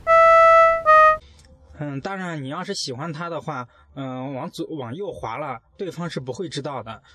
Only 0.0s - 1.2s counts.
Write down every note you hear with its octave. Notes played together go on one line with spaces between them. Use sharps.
E5
D#5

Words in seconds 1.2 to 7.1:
嗯，当然，你要是喜欢他的话，嗯，往左往右滑了，对方是不会知道的。